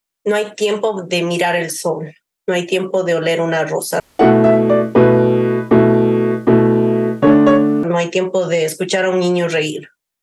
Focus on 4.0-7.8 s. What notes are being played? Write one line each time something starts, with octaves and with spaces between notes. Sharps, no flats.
B2 A3 E4 F#5
E5
D5
B2 A3 E4 B4
B2 A3 E4
B2 A3 E4
D3 A3 D4 C#5
C#5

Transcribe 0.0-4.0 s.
no hay tiempo de mirar el sol. No hay tiempo de oler una rosa.